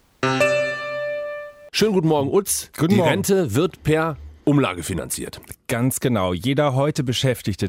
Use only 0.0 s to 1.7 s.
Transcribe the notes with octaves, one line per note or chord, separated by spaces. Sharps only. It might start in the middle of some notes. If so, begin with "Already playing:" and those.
C3
D5 E7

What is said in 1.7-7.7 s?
Schönen guten Morgen, Utz. Guten die Morgen. Rente wird per Umlage finanziert. Ganz genau. Jeder heute Beschäftigte,